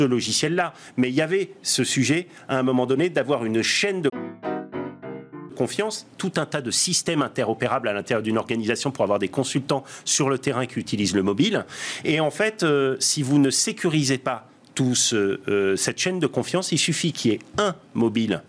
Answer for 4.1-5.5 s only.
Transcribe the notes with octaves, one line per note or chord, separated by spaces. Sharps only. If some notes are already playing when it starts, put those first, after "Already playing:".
A2 F#3 B3
D#3 G3 C4 D#4 F#4
F#2 C#3 F#3 B3 D4
C2 C3 D#3
D3 F3